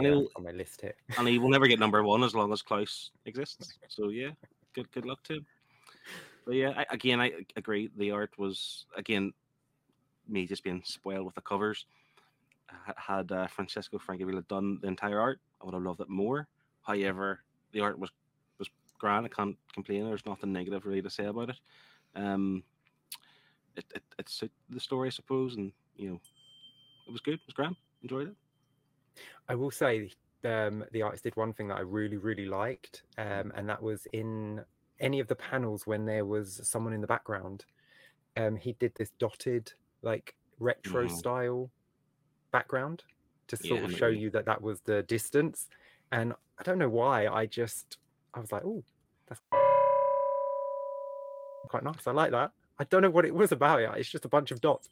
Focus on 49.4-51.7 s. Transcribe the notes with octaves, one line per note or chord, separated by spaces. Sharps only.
C#5 D5 B5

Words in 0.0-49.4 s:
And uh, on my list here. and he will never get number one as long as Klaus exists. So yeah, good good luck to him. But yeah, I, again, I agree. The art was again me just being spoiled with the covers. Ha- Had uh, Francesco Francavilla done the entire art, I would have loved it more. However, the art was was grand. I can't complain. There's nothing negative really to say about it. Um, it it, it suited the story, I suppose, and you know, it was good. It was grand. Enjoyed it. I will say um, the artist did one thing that I really, really liked, um, and that was in any of the panels when there was someone in the background. Um, he did this dotted, like retro Mhm. style background to sort I of show what you that that was the distance. And I don't know why. I just, I was like, oh, that's